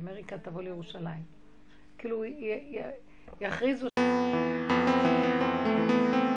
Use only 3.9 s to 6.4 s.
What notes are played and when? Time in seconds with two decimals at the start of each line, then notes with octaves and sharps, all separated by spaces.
3.97 F2 B3
4.33 E3
4.69 F2 B3
4.87 C4
5.05 E3 B3
5.23 B3
5.41 F2 C4
5.65 A3
5.77 E3
5.89 B3
6.13 C4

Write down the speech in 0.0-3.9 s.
אמריקה תבוא לירושלים. כאילו י- י- יכריזו